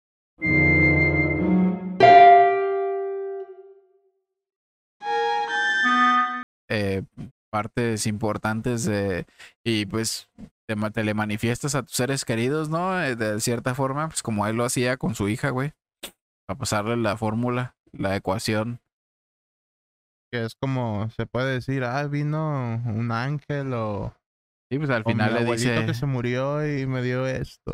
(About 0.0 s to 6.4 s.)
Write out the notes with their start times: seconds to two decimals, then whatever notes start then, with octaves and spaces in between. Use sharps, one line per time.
0.42 E2 D3 F3 D#4 C7
1.35 F3 F#3 G#3
2.00 G4 F5
5.04 A#4 G#5
5.51 G6 A6
5.84 B3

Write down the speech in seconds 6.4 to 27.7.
eh, partes importantes de y pues te, te le manifiestas a tus seres queridos, ¿no? Eh, De cierta forma, pues como él lo hacía con su hija, güey. A pasarle la fórmula, la ecuación. Que es como, se puede decir, ah, vino un ángel o, Y pues al final le abuelito dice, que se murió y me dio esto.